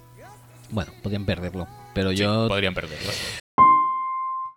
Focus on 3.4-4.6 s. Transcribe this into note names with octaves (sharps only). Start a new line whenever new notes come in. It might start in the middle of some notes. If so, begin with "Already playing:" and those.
C6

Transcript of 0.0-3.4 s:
Bueno, podrían perderlo. Pero Sí, yo, podrían perderlo.